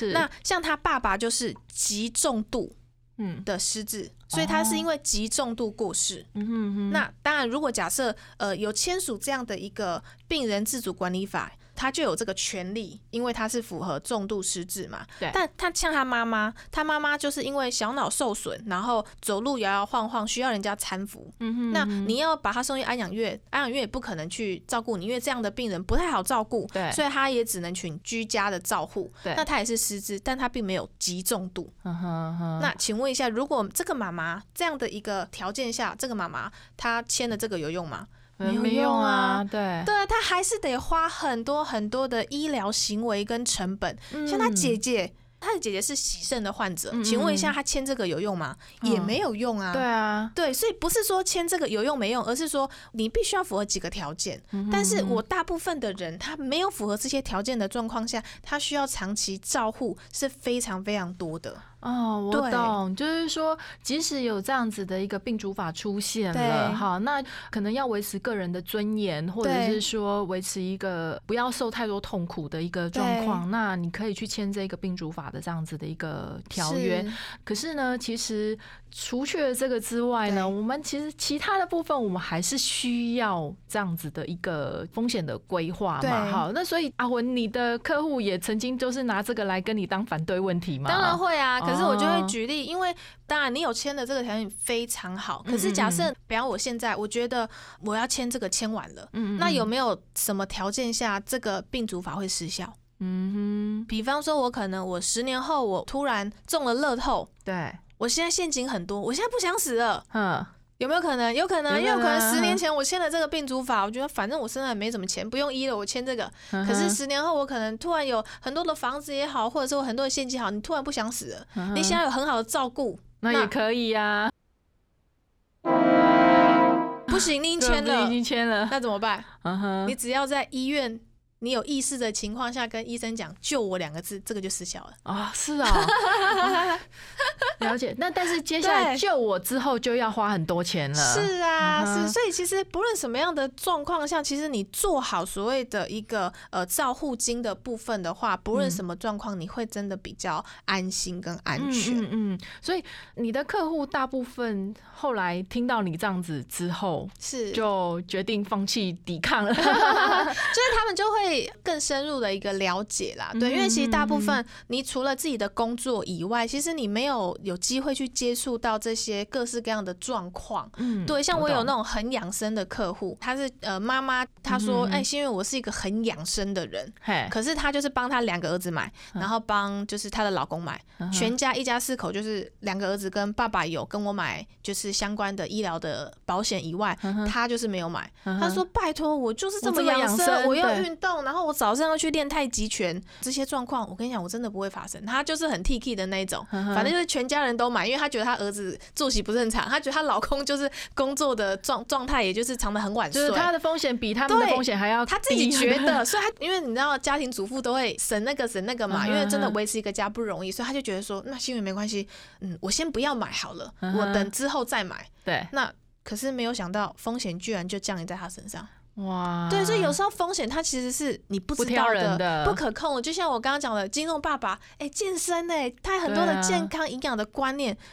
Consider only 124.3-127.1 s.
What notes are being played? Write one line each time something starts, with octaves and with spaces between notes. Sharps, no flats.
D#3 F3 A#3 C4 D#4 E4